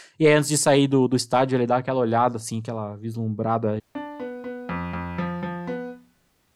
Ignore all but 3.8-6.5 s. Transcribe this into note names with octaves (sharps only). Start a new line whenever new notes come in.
D4
B3
B3
F2
F2
F3
F3
B3